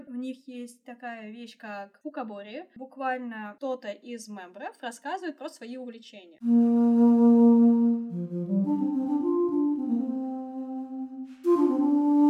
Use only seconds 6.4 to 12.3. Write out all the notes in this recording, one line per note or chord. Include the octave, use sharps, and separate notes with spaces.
A#3
F3
F3
G3
D4
C4
C4
D4
F4
D4
C4
A#3
C4
F4
D4
C4
D4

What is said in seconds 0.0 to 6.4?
У них есть такая вещь, как фукабори. Буквально кто-то из мембров рассказывает про свои увлечения.